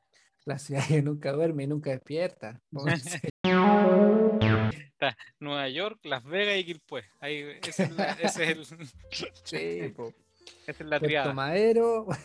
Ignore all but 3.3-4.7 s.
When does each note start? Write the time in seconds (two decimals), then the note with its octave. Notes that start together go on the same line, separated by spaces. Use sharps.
3.44 F#3
3.64 G#3
3.84 F#3
3.98 G#3
4.12 A3
4.41 A2